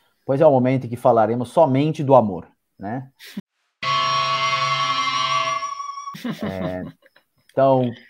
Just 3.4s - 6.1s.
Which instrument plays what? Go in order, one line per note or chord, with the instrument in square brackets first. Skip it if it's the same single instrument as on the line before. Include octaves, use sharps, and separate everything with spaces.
[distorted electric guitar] C5 E5 [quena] C#6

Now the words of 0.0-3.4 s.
pois é o momento em que falaremos somente do amor né?